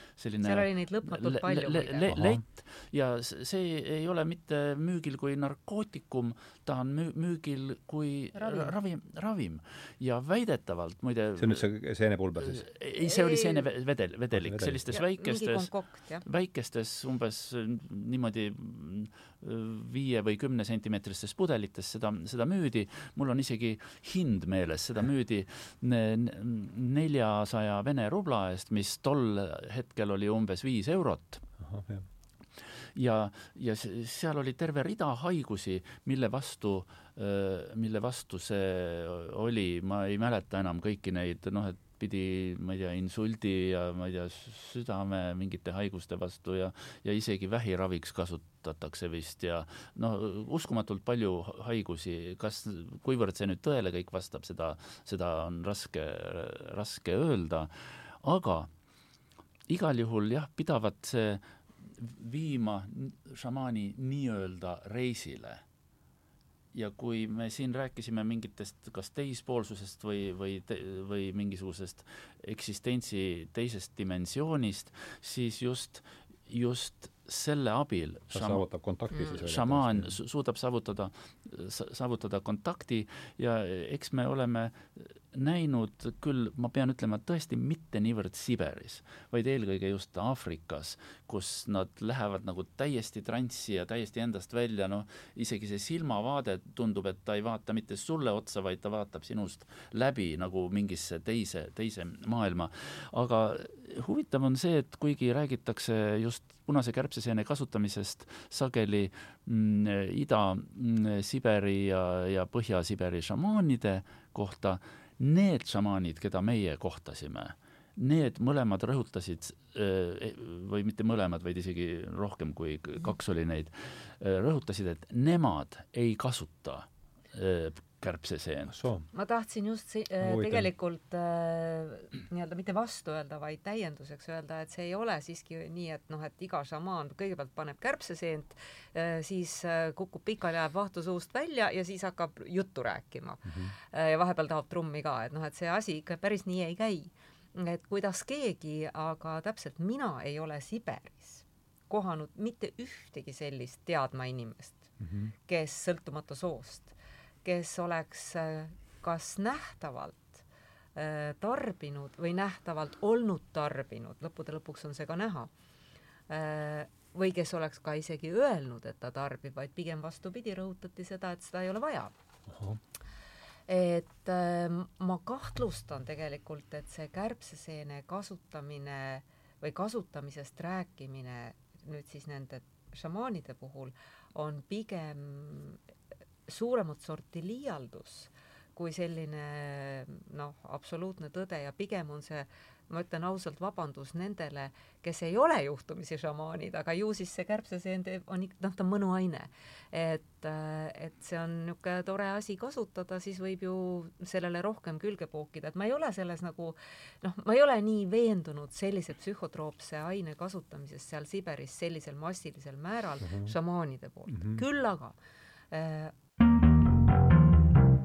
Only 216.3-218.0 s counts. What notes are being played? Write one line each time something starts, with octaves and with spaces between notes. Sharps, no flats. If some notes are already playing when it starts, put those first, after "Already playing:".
D#2 A#3
D#2 A#3
F1
F1
D#2 F3
D#2
C2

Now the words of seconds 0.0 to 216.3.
selline seal oli neid lõpmatult palju le, le, lett. Ja see ei ole mitte müügil kui narkootikum, ta on müü, müügil kui ravim, ravim, ravim. ja väidetavalt muide see on nüüd see seenepulber siis? ei, see oli seenevedel, vedelik, sellistes ja, väikestes, väikestes umbes niimoodi viie või kümne sentimeetristes pudelites seda, seda müüdi, mul on isegi hind meeles, seda müüdi neljasaja Vene rubla eest, mis tol hetkel oli umbes viis eurot. ja, ja seal oli terve rida haigusi, mille vastu, mille vastu see oli, ma ei mäleta enam kõiki neid, noh, et pidi, ma ei tea, insuldi ja ma ei tea, südame mingite haiguste vastu ja, ja isegi vähiraviks kasutatakse vist ja noh, uskumatult palju haigusi, kas, kuivõrd see nüüd tõele kõik vastab, seda, seda on raske, raske öelda, aga igal juhul jah, pidavat see viima šamaani nii-öelda reisile ja kui me siin rääkisime mingitest kas teispoolsusest või, või, või mingisugusest eksistentsi teisest dimensioonist, siis just, just selle abil ta saavutab kontakti siis mm. šamaan suudab saavutada, saavutada kontakti ja eks me oleme näinud küll, ma pean ütlema, tõesti mitte niivõrd Siberis, vaid eelkõige just Aafrikas, kus nad lähevad nagu täiesti transsi ja täiesti endast välja, noh, isegi see silmavaade tundub, et ta ei vaata mitte sulle otsa, vaid ta vaatab sinust läbi nagu mingisse teise, teise maailma. aga huvitav on see, et kuigi räägitakse just punase kärbseseene kasutamisest sageli mm, Ida-Siberi mm, ja, ja Põhja-Siberi šamaanide kohta, need šamaanid, keda meie kohtasime, need mõlemad rõhutasid, eh, või mitte mõlemad, vaid isegi rohkem kui kaks oli neid, eh, rõhutasid, et nemad ei kasuta eh, kärbseseen. ma tahtsin just si äh, tegelikult äh, nii-öelda mitte vastu öelda, vaid täienduseks öelda, et see ei ole siiski nii, et noh, et iga šamaan kõigepealt paneb kärbseseent äh,, siis äh, kukub pikali, ajab vahtu suust välja ja siis hakkab juttu rääkima mm. -hmm. Äh, ja vahepeal tahab trummi ka, et noh, et see asi ikka päris nii ei käi. et kuidas keegi, aga täpselt mina ei ole Siberis kohanud mitte ühtegi sellist teadma inimest mm, -hmm. kes sõltumata soost kes oleks äh, kas nähtavalt äh, tarbinud või nähtavalt olnud tarbinud, lõppude lõpuks on see ka näha, äh, või kes oleks ka isegi öelnud, et ta tarbib, vaid pigem vastupidi, rõhutati seda, et seda ei ole vaja. et ma kahtlustan tegelikult, et see kärbseseene kasutamine või kasutamisest rääkimine nüüd siis nende šamaanide puhul on pigem suuremat sorti liialdus kui selline noh, absoluutne tõde ja pigem on see, ma ütlen ausalt, vabandus nendele, kes ei ole juhtumisi šamaanid, aga ju siis see kärbseseen on noh, ta on mõnuaine. et, et see on niisugune tore asi kasutada, siis võib ju sellele rohkem külge pookida, et ma ei ole selles nagu noh, ma ei ole nii veendunud sellise psühhotroopse aine kasutamises seal Siberis sellisel massilisel määral mm -hmm. šamaanide poolt mm, -hmm. küll aga äh,